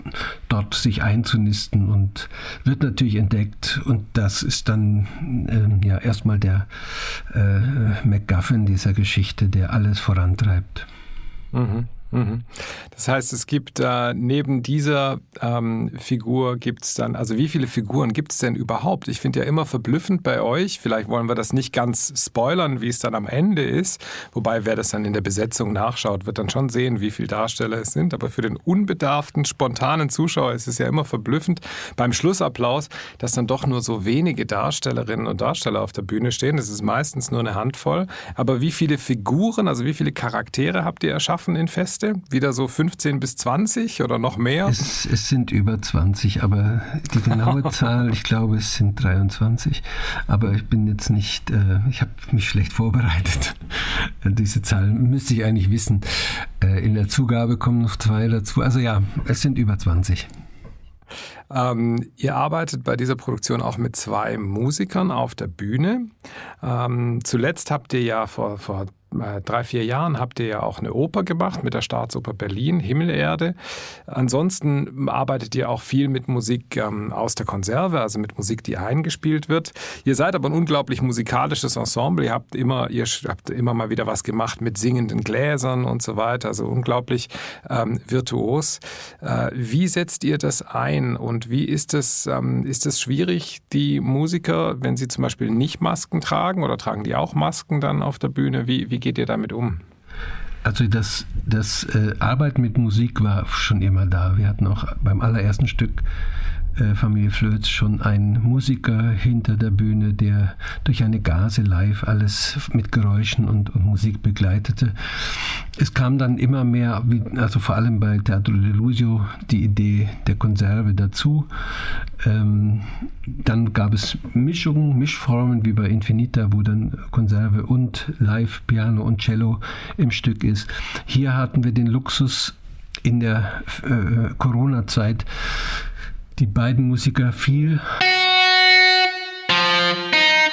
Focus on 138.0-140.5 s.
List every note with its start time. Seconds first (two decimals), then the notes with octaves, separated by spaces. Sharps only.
138.01 F#4
139.50 F3
140.13 D#4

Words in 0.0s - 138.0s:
dort sich einzunisten und wird natürlich entdeckt. Und das ist dann ähm, ja erstmal der äh, MacGuffin dieser Geschichte, der alles vorantreibt. Mhm. Mhm. Das heißt, es gibt äh, neben dieser ähm, Figur gibt es dann, also wie viele Figuren gibt es denn überhaupt? Ich finde ja immer verblüffend bei euch, vielleicht wollen wir das nicht ganz spoilern, wie es dann am Ende ist, wobei wer das dann in der Besetzung nachschaut, wird dann schon sehen, wie viele Darsteller es sind, aber für den unbedarften, spontanen Zuschauer ist es ja immer verblüffend beim Schlussapplaus, dass dann doch nur so wenige Darstellerinnen und Darsteller auf der Bühne stehen. Das ist meistens nur eine Handvoll, aber wie viele Figuren, also wie viele Charaktere habt ihr erschaffen in Fest? Gäste? Wieder so 15 bis 20 oder noch mehr? Es, es sind über 20, aber die genaue Zahl, ich glaube, es sind 23. Aber ich bin jetzt nicht, äh, ich habe mich schlecht vorbereitet. Diese Zahl müsste ich eigentlich wissen. Äh, in der Zugabe kommen noch zwei dazu. Also ja, es sind über 20. Ähm, ihr arbeitet bei dieser Produktion auch mit zwei Musikern auf der Bühne. Ähm, zuletzt habt ihr ja vor, vor äh, drei, vier Jahren habt ihr ja auch eine Oper gemacht mit der Staatsoper Berlin, Himmelerde. Ansonsten arbeitet ihr auch viel mit Musik ähm, aus der Konserve, also mit Musik, die eingespielt wird. Ihr seid aber ein unglaublich musikalisches Ensemble. Ihr habt immer, ihr habt immer mal wieder was gemacht mit singenden Gläsern und so weiter, also unglaublich ähm, virtuos. Äh, wie setzt ihr das ein und wie ist es, ähm, ist es schwierig, die Musiker, wenn sie zum Beispiel nicht Masken tragen oder tragen die auch Masken dann auf der Bühne, wie, wie wie geht ihr damit um? Also das, das äh, Arbeiten mit Musik war schon immer da. Wir hatten auch beim allerersten Stück Familie Flöz schon ein Musiker hinter der Bühne, der durch eine Gase live alles mit Geräuschen und, und Musik begleitete. Es kam dann immer mehr, also vor allem bei Teatro Delusio, die Idee der Konserve dazu. Ähm, dann gab es Mischungen, Mischformen wie bei Infinita, wo dann Konserve und Live, Piano und Cello im Stück ist. Hier hatten wir den Luxus in der äh, Corona-Zeit die beiden Musiker viel